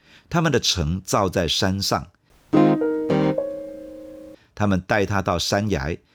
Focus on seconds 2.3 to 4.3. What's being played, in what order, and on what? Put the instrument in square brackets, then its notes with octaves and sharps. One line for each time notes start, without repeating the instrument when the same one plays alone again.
[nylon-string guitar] D#3 G#3 C4 F4 [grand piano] D#4
[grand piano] A#4
[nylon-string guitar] D#2 D#3 G3 C4 [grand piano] C5
[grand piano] C#5